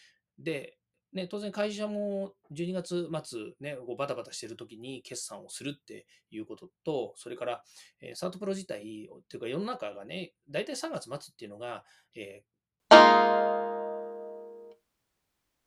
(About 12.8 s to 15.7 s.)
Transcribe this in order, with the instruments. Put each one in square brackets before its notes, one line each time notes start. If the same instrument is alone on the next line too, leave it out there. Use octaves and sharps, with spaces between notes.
[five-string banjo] G#3 A#3 D#4 F4